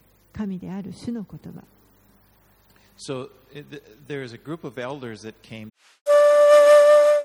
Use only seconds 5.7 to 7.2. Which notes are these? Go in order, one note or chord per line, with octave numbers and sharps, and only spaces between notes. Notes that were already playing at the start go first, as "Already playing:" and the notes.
D5